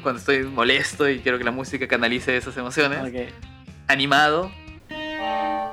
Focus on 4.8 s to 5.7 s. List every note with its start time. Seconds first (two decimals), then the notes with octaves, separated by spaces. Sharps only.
4.91 D#4
5.19 A3 D5 G5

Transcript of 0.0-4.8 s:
cuando estoy molesto y quiero que la música canalice esas emociones. Ok. Animado,